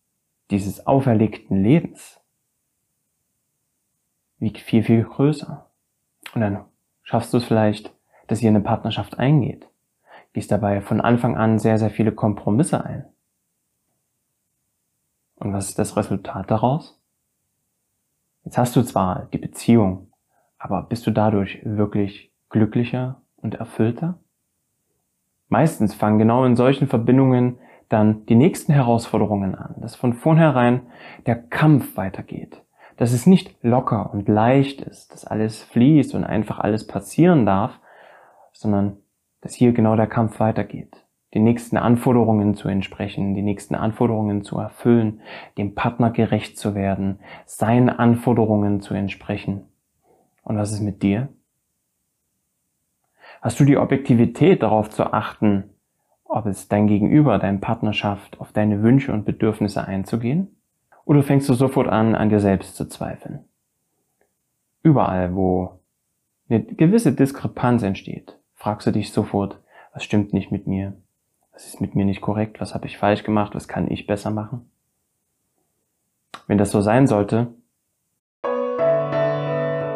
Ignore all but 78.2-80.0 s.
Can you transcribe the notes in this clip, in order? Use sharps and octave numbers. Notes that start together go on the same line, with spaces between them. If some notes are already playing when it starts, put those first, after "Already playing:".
B3 C#5
D3 E5
D3 E5
B3
D3